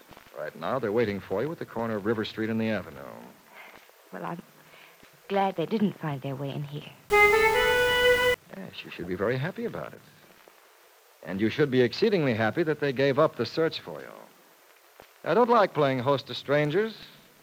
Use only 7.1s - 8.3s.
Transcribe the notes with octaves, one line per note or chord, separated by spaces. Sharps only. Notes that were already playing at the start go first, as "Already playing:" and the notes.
G#4
A4
B4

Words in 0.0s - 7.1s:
Right now, they're waiting for you at the corner of River Street and the Avenue. Well, I'm glad they didn't find their way in here.